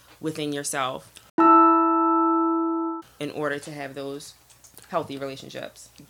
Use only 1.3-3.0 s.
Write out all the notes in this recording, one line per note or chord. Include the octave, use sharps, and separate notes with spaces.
E4 A5 E6